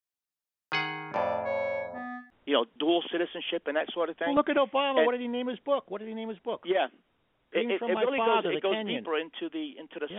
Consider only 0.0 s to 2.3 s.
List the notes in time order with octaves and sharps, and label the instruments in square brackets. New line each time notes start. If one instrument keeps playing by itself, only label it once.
[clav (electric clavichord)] D#3 G#4 F#5
[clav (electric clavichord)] F2 A2 [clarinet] D5
[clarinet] C#5
B3